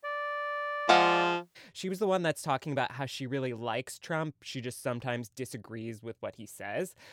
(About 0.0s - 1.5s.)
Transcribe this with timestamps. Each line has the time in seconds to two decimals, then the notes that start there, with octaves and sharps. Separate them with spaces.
0.04 D5
0.89 F3 G#3 F5 F#5